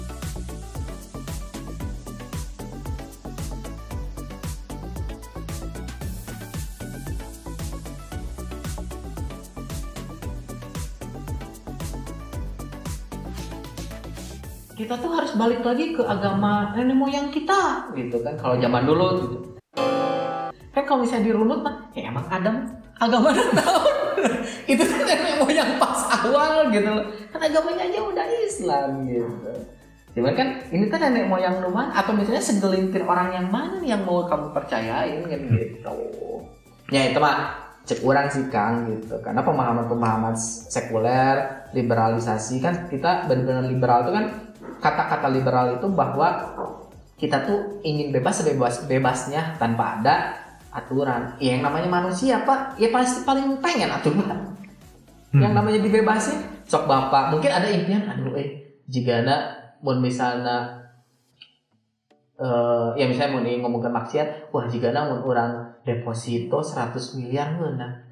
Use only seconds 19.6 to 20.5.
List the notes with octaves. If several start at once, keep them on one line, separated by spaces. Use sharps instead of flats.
A#2 C#3 E3 C4 C#4 G4